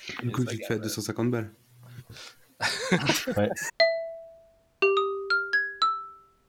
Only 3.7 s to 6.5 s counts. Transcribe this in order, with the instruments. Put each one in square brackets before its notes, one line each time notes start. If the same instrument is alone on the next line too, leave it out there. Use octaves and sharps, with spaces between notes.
[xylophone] E5
G4
D#6
F6
G#6
E6